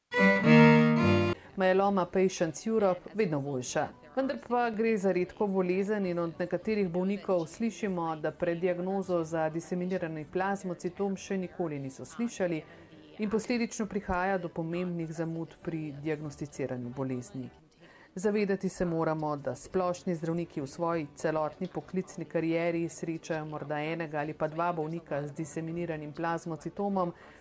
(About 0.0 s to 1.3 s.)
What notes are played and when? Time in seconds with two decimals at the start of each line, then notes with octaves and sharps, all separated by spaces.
0.13 G3 B4
0.43 D#3 A#3
0.98 G2 F4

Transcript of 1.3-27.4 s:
Myeloma Patients Europe vedno boljša. Vendar pa gre za redko bolezen in od nekaterih bolnikov slišimo, da pred diagnozo za diseminirani plazmocitom še nikoli niso slišali in posledično prihaja do pomembnih zamud pri diagnosticiranju bolezni. Zavedati se moramo, da splošni zdravniki v svoji celotni poklicni karieri srečajo morda enega ali pa dva bolnika z diseminiranim plazmocitomom